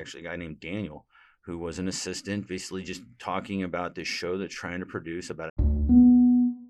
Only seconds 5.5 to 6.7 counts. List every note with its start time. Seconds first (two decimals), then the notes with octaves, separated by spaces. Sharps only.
5.59 D2
5.89 B3